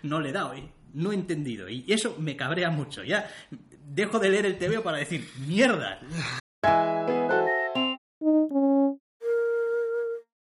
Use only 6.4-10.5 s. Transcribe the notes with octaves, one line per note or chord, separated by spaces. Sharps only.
E3 G#3 E5 G#5 G#6
B3 G#4
F#4 A4 C5 F#6
A#6
C4 F7
D#4
C#4
A#4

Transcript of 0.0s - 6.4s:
no le he dado, y no he entendido. Y eso me cabrea mucho, ya dejo de leer el TVO para decir, mierda.